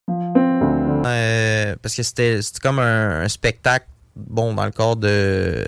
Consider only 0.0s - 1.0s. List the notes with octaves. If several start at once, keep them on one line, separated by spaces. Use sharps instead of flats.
F3
C4
D2
D3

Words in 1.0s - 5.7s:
euh, parce que c'était comme un, un spectacle. Bon, dans le cadre de.